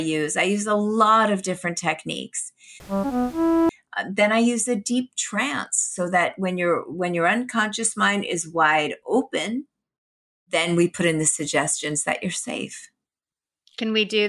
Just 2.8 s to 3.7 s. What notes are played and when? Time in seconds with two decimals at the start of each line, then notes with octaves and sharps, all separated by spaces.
2.90 G3
3.04 C#4
3.10 B3
3.32 E4